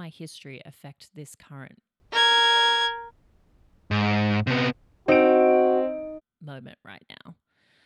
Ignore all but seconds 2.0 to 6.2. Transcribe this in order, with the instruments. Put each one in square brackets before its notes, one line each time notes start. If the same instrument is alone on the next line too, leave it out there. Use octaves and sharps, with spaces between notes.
[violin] A#4 G#6
[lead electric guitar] G#2
C3 B3
[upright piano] C4 D7 [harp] D#4 [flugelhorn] F#4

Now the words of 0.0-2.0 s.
my history affect this current